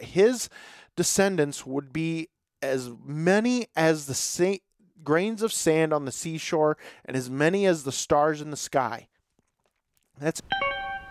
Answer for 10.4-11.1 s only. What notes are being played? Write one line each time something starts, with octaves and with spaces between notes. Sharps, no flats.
G5
C#5
G5